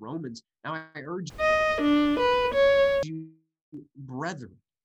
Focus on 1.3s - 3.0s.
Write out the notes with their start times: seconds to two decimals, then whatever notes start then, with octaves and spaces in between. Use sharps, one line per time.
1.40 D#5
1.81 D4
2.19 B4
2.54 C#5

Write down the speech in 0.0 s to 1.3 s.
Romans, now I urge